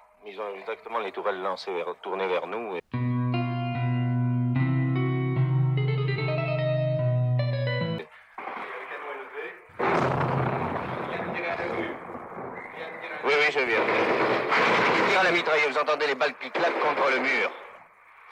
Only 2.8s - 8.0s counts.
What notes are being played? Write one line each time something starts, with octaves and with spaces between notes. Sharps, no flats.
B2
F4
B2
C3 E3
F#4
C3 D#3
G#4
A4
G#4
G4
C3 D#3 A4
D#5
E5
D#5
D#5
B2
D5
C#5
B4
A2 E3